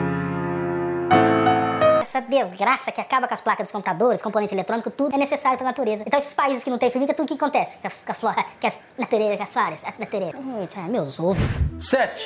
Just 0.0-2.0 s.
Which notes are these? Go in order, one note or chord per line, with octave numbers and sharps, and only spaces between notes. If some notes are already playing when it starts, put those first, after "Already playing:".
Already playing: F2 C#3 F3
A1 A2 A3 C4 F#5
F#5
D#5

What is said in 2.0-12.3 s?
essa desgraça que acaba com as placas dos computadores, componentes eletrônicos, tudo é necessário para a natureza. Então esses países que não tem formiga, tudo que acontece? Com a, flora, com a natureza, a flora, a natureza. Eita, meus ovos. 7.